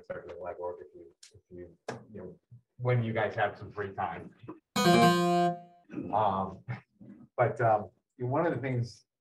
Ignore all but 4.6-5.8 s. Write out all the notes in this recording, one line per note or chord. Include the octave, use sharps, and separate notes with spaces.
B3
F3
A#2
F3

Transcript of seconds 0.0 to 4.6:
start doing legwork if you, if you, you know, when you guys have some free time.